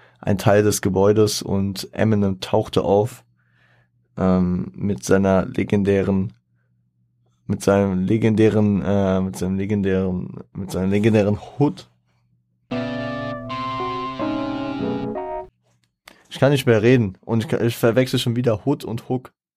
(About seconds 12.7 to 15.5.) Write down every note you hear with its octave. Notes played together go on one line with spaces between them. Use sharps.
A#2 C#3 B3 D5 E5 D6
C3 C6
F#4
A2 C#4 D#4 C#5 E5 C6
F#2 B2 A3 G#4 B4
F#4 D#5 F5 A#5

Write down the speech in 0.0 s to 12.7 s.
ein Teil des Gebäudes und Eminem tauchte auf ähm, mit seiner legendären mit seinem legendären äh, mit seinem legendären mit seinem legendären Hood.